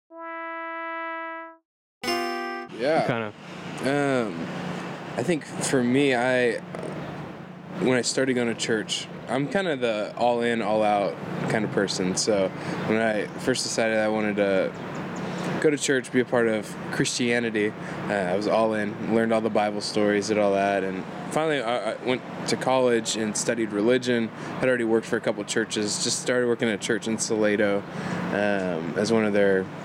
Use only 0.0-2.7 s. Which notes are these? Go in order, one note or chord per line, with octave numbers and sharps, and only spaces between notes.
E4
B3 F4 G4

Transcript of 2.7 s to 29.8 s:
Yeah. Kind of. Um, I think for me, I when I started going to church, I'm kind of the all in, all out kind of person. So when I first decided I wanted to go to church, be a part of Christianity, uh, I was all in, learned all the Bible stories, did all that, and finally I, I went to college and studied religion. Had already worked for a couple churches. Just started working at a church in Salado um, as one of their